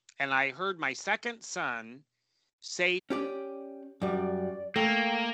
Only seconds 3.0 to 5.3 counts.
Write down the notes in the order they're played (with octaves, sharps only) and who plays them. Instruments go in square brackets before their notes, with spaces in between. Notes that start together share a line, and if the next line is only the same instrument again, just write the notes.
[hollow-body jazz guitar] C#4 G4 D5
[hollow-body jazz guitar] F#2 G3 [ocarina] D5
[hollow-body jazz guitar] A3 [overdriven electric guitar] A#3 [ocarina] G5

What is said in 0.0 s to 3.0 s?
and I heard my second son say